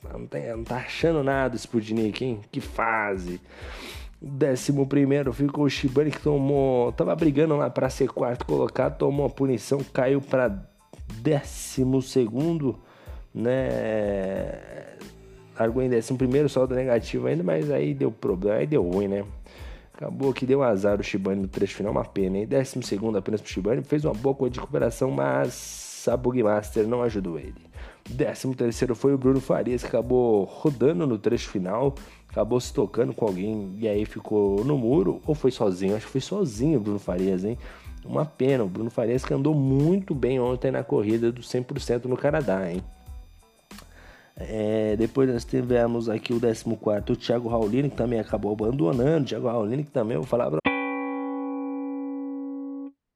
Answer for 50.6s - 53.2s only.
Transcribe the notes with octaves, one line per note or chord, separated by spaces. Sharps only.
C#4 B4 G5